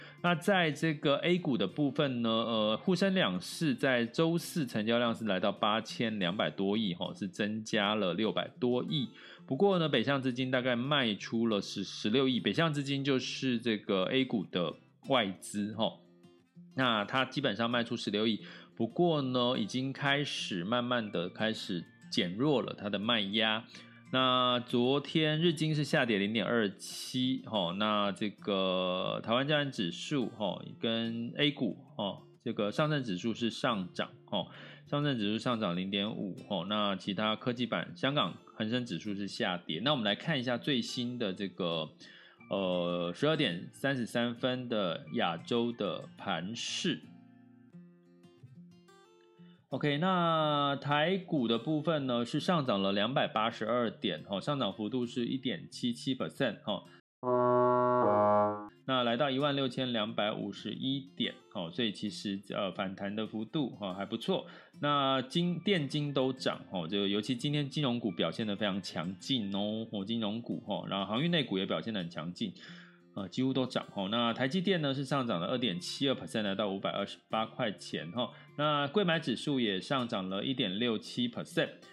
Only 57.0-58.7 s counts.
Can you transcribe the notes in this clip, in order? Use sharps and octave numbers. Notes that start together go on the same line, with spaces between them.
B2
G#2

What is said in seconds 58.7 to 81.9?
那来到一万六千两百五十一点，哦，所以其实呃反弹的幅度哈还不错。那金电金都涨，哦，就尤其今天金融股表现得非常强劲哦，哦，金融股哈，然后航运类股也表现得很强劲。呃，几乎都涨哦。那台积电呢是上涨了二点七二 percent，来到五百二十八块钱哈。那柜买指数也上涨了一点六七 percent。